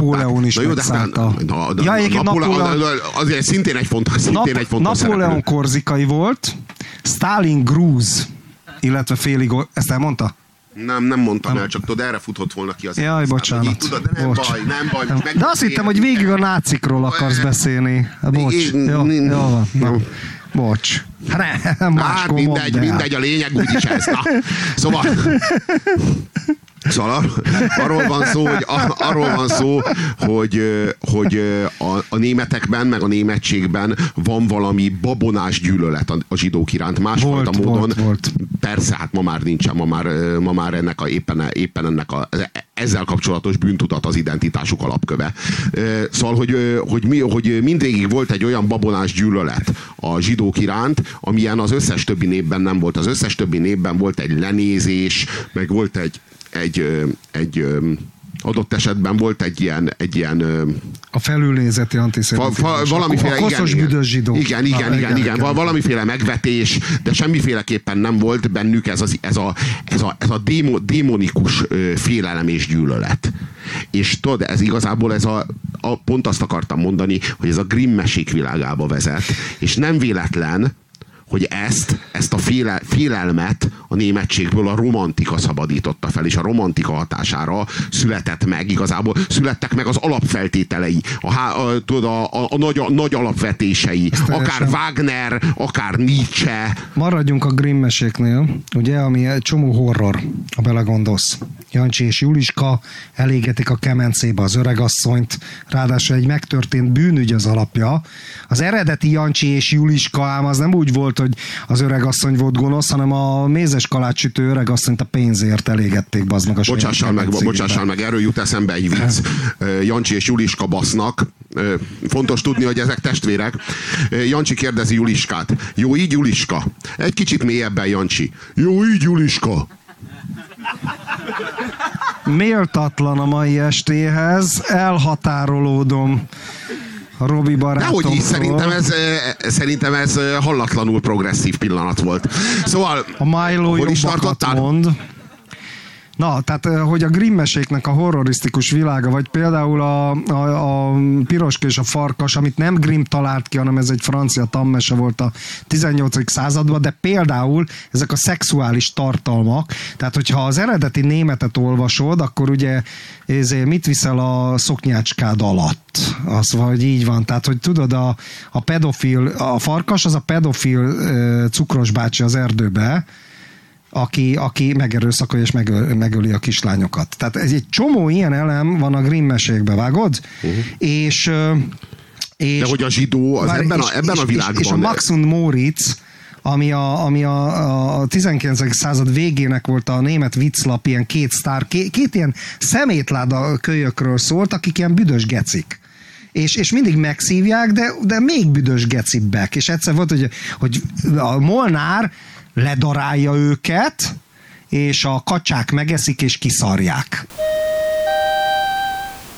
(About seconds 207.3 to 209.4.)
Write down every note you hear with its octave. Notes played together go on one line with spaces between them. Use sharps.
D#5
G5